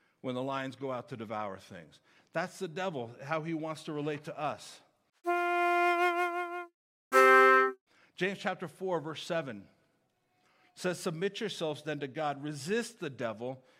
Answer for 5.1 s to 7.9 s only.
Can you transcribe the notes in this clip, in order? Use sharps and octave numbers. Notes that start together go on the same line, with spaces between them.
F4
C4 G4 C5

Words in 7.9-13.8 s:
James chapter 4, verse 7 says, Submit yourselves then to God, resist the devil,